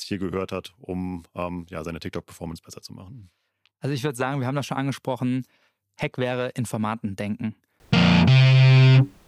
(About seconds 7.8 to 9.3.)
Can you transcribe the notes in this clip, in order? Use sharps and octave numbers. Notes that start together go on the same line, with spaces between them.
F2 A#3
C3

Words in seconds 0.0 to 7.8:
hier gehört hat, um ähm, ja, seine TikTok-Performance besser zu machen? Also ich würde sagen, wir haben das schon angesprochen. Hack wäre Informaten denken.